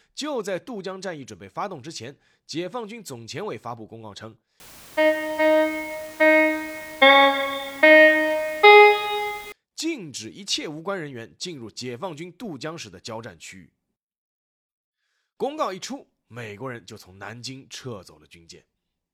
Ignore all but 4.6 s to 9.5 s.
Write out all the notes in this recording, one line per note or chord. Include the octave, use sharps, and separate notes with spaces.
D#4
D#4
D#4
C#4
D#4
G#4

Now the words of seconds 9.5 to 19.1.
禁止一切无关人员进入解放军渡江时的交战区域。公告一出，美国人就从南京撤走了军舰。